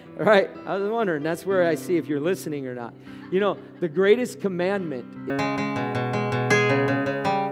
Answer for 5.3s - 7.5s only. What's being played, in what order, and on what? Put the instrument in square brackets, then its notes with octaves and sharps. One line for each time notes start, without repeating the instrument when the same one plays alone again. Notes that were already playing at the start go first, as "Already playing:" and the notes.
Already playing: [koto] C#3
G#3
G#3
B2
B2
G#3
B2
G#3 G#4
C#3
C#3
C#3
G3